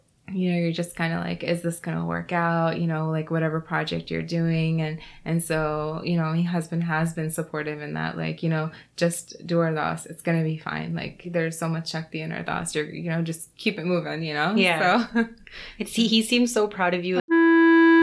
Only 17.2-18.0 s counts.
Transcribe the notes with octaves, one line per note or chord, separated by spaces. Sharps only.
E4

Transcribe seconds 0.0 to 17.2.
you know, you're just kind of like, is this going to work out? You know, like whatever project you're doing. And, and so, you know, my husband has been supportive in that, like, you know, just do ardas. It's going to be fine. Like there's so much Shakti in our thoughts. You're, you know, just keep it moving, you know? Yeah. So it's, he, he seems so proud of you.